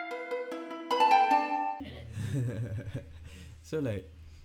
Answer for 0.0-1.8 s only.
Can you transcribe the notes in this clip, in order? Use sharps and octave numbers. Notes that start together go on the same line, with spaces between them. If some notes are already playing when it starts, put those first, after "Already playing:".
Already playing: E4 F5
B4
B4
E4
E4
B4 B5
A5
A4 G5
D4 A5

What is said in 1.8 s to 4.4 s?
like that? so like